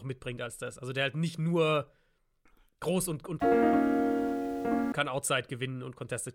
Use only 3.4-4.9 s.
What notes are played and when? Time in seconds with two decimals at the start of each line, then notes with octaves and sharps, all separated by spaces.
3.41 C#4 F4 A#4 F5
3.52 A#3
3.62 D#4
3.73 C#4
4.65 A#3
4.71 C#4